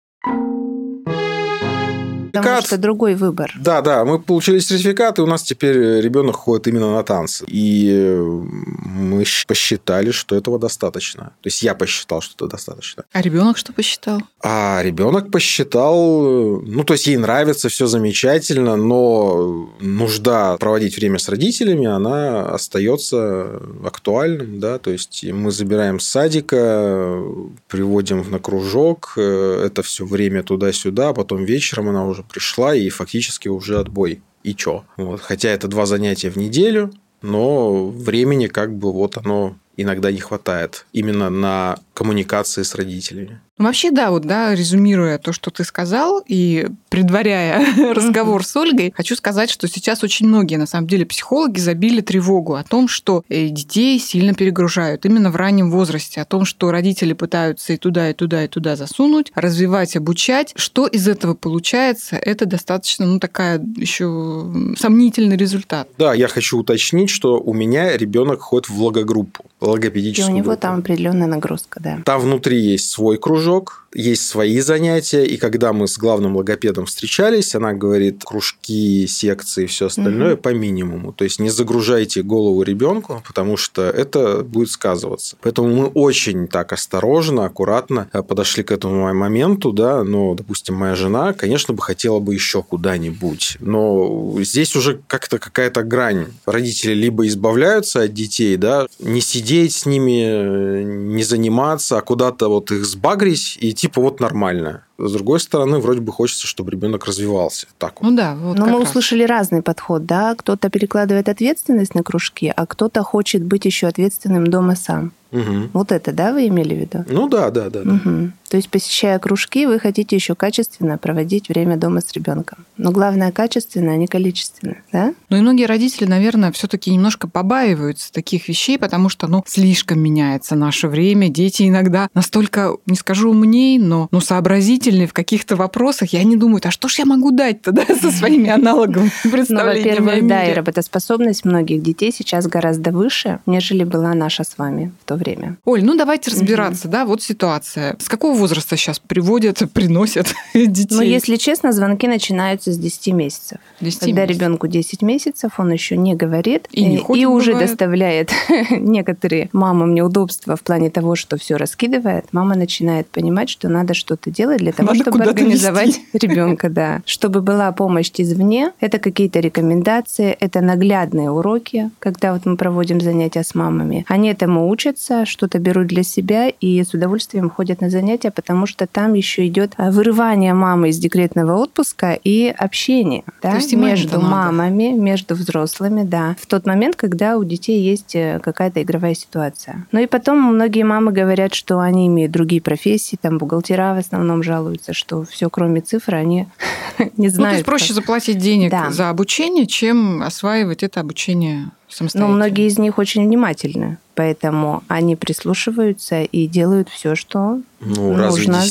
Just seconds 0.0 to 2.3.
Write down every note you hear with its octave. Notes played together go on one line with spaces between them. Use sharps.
A#3 C4 B5
E3 G#4
G#2 C3 F3